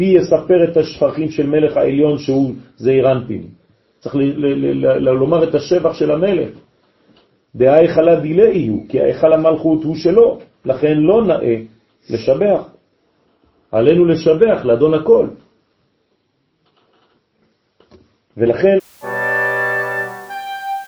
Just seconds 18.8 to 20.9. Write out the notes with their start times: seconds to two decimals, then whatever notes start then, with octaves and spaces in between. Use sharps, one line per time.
19.04 B2 G3 C#5 F#5 A5
20.30 G5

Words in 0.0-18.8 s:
יספר את השפכים של מלך העליון שהוא זעיר אנפין. צריך לומר את השבח של המלך. דהיכלה דילה יהיו, כי ההיכל המלכות הוא שלו, לכן לא נאה לשבח. עלינו לשבח, לאדון הכל. ולכן